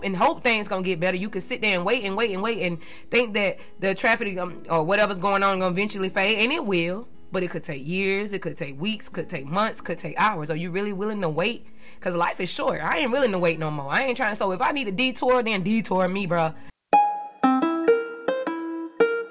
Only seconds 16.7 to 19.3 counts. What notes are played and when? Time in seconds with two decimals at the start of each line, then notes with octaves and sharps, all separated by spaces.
16.93 G#5
17.43 C4
17.62 E4
17.88 A#4
18.28 C5
18.47 E4
19.00 A#4